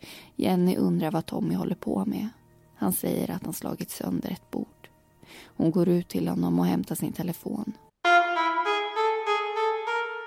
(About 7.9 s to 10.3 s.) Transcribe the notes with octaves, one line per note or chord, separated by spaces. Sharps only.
F4
E4
G#4
A4
G#4
A4
A#4